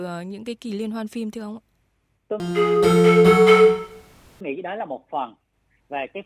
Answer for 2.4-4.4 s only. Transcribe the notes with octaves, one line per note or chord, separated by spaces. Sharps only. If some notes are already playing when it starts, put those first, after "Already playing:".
Already playing: F3
G#4
F3 A4
A4
F#3 A4
A4